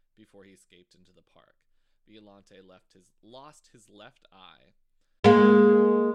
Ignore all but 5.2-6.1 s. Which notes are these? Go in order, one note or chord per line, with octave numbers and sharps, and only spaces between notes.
G#3 A#3